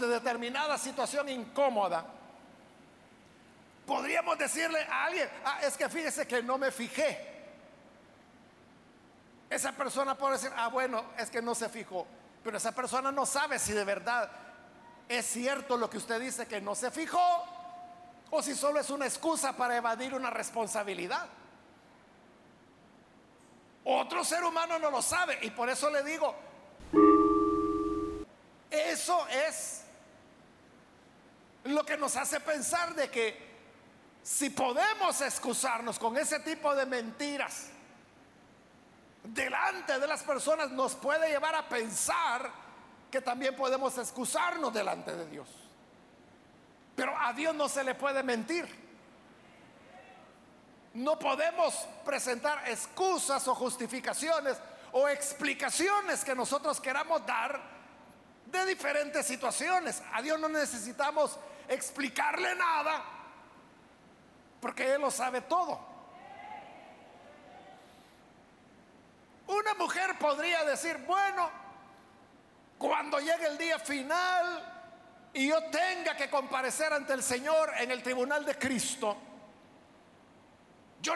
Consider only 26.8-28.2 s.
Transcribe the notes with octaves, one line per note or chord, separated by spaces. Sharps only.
D#4 E4 G#4 D6